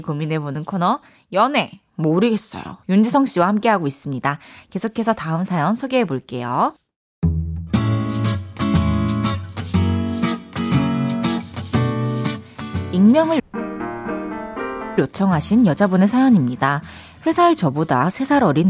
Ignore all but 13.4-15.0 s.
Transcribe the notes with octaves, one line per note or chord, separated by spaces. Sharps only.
G3 A#3 D#4
A#2
G3 A#3 D#4
A3
C4 G4 A#4
A3